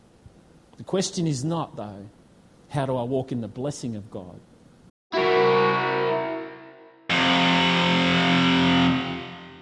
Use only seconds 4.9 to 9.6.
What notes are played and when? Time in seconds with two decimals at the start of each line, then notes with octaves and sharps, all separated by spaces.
5.14 E4 F#4 A#4
7.10 F2 C3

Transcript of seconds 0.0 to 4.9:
The question is not, though, how do I walk in the blessing of God?